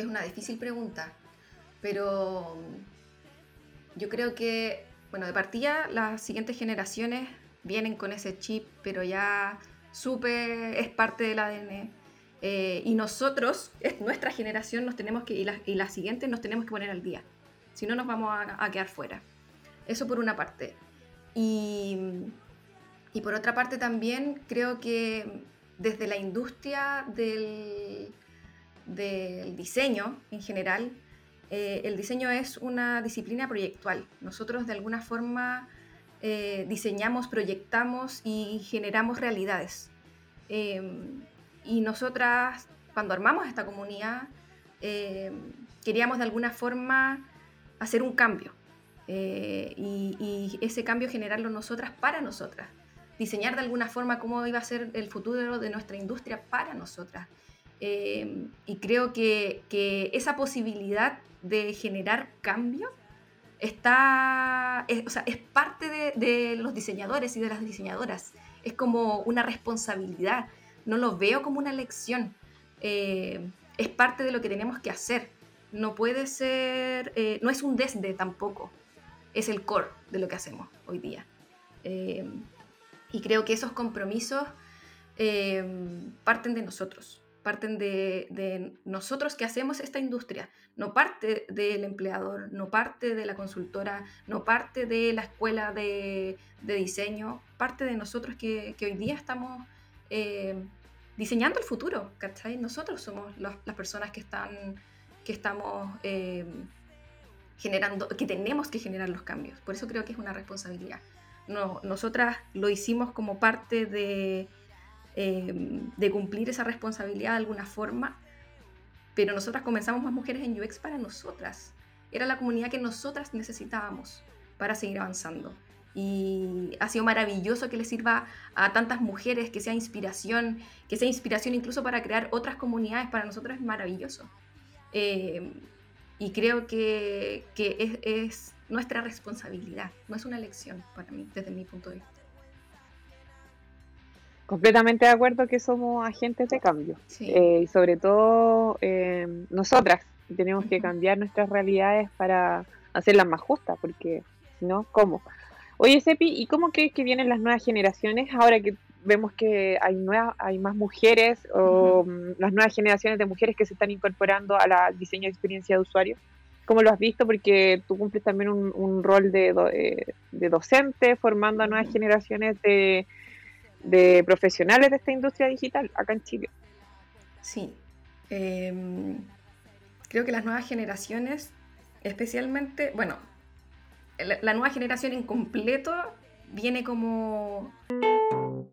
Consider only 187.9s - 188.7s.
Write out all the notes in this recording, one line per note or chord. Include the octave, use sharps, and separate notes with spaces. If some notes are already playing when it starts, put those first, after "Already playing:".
Already playing: B3
A4
C2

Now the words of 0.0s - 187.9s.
es una difícil pregunta, pero yo creo que, bueno, de partida las siguientes generaciones vienen con ese chip, pero ya supe, es parte del ADN. Eh, y nosotros, es nuestra generación, nos tenemos que, y las la siguientes nos tenemos que poner al día. Si no, nos vamos a, quedar fuera. Eso por una parte. Y, y por otra parte también creo que desde la industria del, del diseño en general, eh, el diseño es una disciplina proyectual. Nosotros de alguna forma eh, diseñamos, proyectamos y generamos realidades. Em, y nosotras, cuando armamos esta comunidad, em, queríamos de alguna forma hacer un cambio. Eh, y, y, ese cambio generarlo nosotras para nosotras. Diseñar de alguna forma cómo iba a ser el futuro de nuestra industria para nosotras. Eh, y creo que, esa posibilidad de generar cambio está, es, o sea, es parte de, los diseñadores y de las diseñadoras. Es como una responsabilidad. No lo veo como una lección. Eh, es parte de lo que tenemos que hacer. No puede ser, eh, no es un desde tampoco. Es el core de lo que hacemos hoy día. Y creo que esos compromisos parten de nosotros parten de, nosotros que hacemos esta industria, no parte del empleador, no parte de la consultora, no parte de la escuela de, diseño, parte de nosotros que, hoy día estamos eh, diseñando el futuro, ¿cachai? Nosotros somos las personas que, están, que estamos eh, generando, que tenemos que generar los cambios, por eso creo que es una responsabilidad. No, nosotras lo hicimos como parte de Em, de cumplir esa responsabilidad de alguna forma, pero nosotras comenzamos más mujeres en UX para nosotras. Era la comunidad que nosotras necesitábamos para seguir avanzando. Y ha sido maravilloso que le sirva a tantas mujeres, que sea inspiración, que sea inspiración incluso para crear otras comunidades. Para nosotras es maravilloso. Em, y creo que, que es, es, nuestra responsabilidad, no es una elección para mí, desde mi punto de vista. Completamente de acuerdo que somos agentes de cambio. Eh, y sobre todo eh, nosotras tenemos que cambiar nuestras realidades para hacerlas más justas, porque si no, ¿cómo? Oye, Sepi, ¿y cómo crees que vienen las nuevas generaciones ahora que vemos que hay, nuevas, hay más mujeres o mm, las nuevas generaciones de mujeres que se están incorporando a la diseño de experiencia de usuario? ¿Cómo lo has visto? Porque tú cumples también un, rol de, eh, de docente formando a nuevas generaciones de de profesionales de esta industria digital acá en Chile. Sí, em, creo que las nuevas generaciones, especialmente, bueno, la, nueva generación en completo viene como